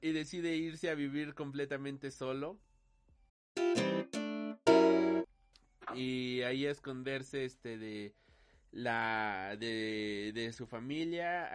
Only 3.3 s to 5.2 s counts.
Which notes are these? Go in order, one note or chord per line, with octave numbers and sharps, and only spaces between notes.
E4 F4 G4
E3 G3 C4 D#4 C5
A3 D4
F#2 G3 C#4 E4 F#4 A#4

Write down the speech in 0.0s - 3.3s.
Y decide irse a vivir completamente solo.